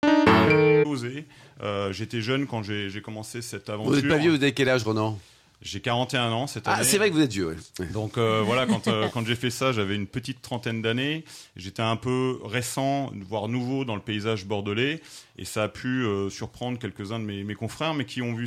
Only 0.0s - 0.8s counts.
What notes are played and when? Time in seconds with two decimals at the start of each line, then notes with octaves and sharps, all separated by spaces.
0.03 D4 D#4
0.26 F#2 A2 A4
0.47 D#3 D7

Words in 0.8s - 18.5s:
osé. Euh, J'étais jeune quand j'ai commencé cette aventure. Vous n'êtes pas vieux, vous avez quel âge, Ronan? J'ai 41 ans cette année. Ah, c'est vrai que vous êtes vieux. Ouais. Donc euh, voilà, quand, euh, quand j'ai fait ça, j'avais une petite trentaine d'années. J'étais un peu récent, voire nouveau dans le paysage bordelais. Et ça a pu euh, surprendre quelques-uns de mes, mes, confrères, mais qui ont vu